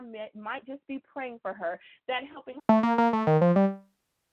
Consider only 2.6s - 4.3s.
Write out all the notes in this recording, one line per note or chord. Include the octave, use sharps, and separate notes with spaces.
A3
A#3
A#3
A3
D#3
F3
G3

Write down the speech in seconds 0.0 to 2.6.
may, might just be praying for her. That helping